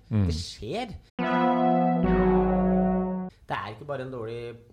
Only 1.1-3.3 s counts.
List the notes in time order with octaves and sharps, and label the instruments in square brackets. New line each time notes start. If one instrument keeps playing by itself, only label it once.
[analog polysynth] F3 E5 [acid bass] B3
[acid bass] G#1 [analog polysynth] F#3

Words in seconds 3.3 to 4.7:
Det er ikke bare en dårlig